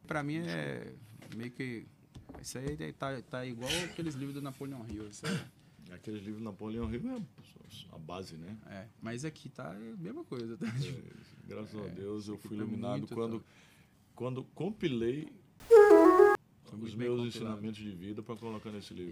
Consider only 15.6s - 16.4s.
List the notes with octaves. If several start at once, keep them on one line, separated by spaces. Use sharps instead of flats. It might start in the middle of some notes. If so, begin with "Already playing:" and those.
A#4
G#4
E4
F#4
G#4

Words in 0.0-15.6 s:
Pra mim é meio que. Isso aí tá, tá igual aqueles livros do Napoleão Hill. isso aí. Aqueles livros Napoleão Hill é a base, né? É, mas aqui tá a mesma coisa, tá? É, graças a É, Deus eu fui iluminado quando, quando compilei